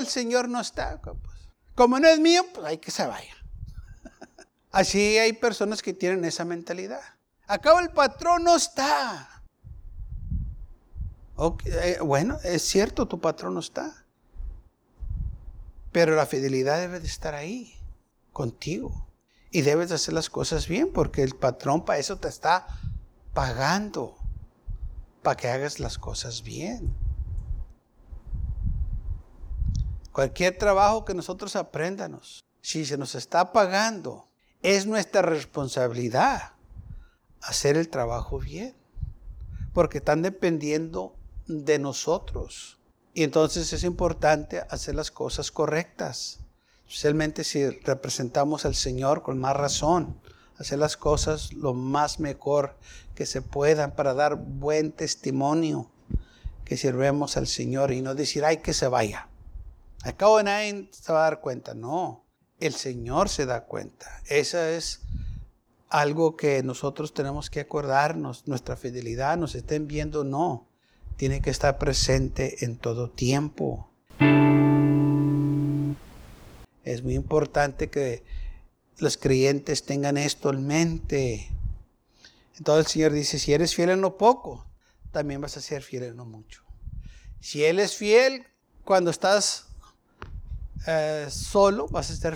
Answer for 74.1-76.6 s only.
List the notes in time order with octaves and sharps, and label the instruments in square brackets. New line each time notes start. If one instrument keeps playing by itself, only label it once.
[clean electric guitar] C#3 D4 E4 G4 A4